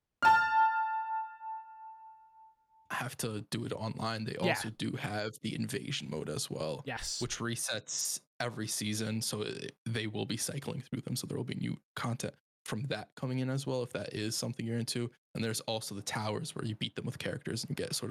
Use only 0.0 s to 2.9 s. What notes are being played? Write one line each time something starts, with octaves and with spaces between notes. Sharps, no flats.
A5 F6